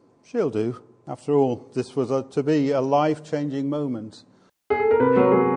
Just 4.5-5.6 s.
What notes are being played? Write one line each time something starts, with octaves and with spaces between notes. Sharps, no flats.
G#4
A4
A#4
C3 B4
F#3 A#4
F#3 G#4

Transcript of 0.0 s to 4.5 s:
She'll do. After all, this was a, to be a life changing moment,